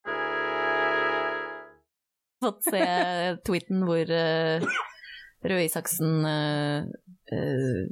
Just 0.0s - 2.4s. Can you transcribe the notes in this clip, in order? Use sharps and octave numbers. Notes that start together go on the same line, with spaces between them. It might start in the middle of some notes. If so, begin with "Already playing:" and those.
D2 E4 G#4 A#4 E5 G#5